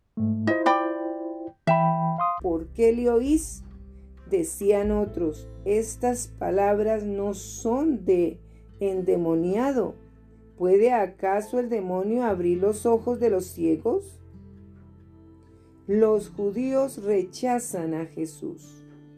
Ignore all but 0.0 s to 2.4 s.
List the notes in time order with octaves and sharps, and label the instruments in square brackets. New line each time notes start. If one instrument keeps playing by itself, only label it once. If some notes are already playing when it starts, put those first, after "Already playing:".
[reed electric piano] G#2 A3
[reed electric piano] E4 F4 C5 [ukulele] D#5
[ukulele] D5 G5 B5
[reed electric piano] E3 G5 B5 [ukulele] E5
[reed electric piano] F5 C6 D#6